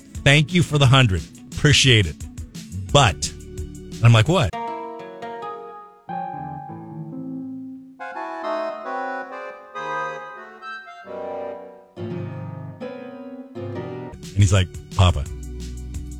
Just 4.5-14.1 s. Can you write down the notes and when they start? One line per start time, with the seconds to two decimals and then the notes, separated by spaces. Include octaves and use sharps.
4.53 A#3
4.67 E4
4.99 F#3
5.22 A#3
5.42 G#4
6.09 F3 C#5 G5 G#5
6.33 E2 D3
6.69 A2 E3
6.92 D#3
7.12 C4
8.00 C5 F5 F#5 G#5
8.15 E4 F#4 G#5 A5
8.43 A3 D#4 F#4 C6 D#6 E6
8.85 C4 F#4 B4 C#5
9.31 G#4 C5 D5
9.75 D#2 A#3 G#4 C5 B5 D#6
10.36 A3 F#4
10.62 E6 G6
10.87 F5
11.04 F#2 B2 G3
11.97 A2 E3 C#4 F4
12.10 G#2 C3 D#3 F3
12.80 B3 C4 A#4 B4 C#5
13.55 G#2 C3 B3 C4 F4
13.75 E2 B2 D4 F#4 G4 A#4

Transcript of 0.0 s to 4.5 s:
thank you for the hundred. Appreciate it. But I'm like, what?